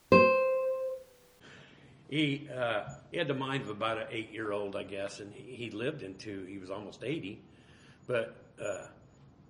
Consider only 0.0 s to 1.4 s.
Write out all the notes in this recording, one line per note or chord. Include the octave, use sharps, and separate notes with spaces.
C5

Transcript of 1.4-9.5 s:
he uh, he had the mind of about an eight year old, I guess, and he, lived into he was almost eighty. But uh,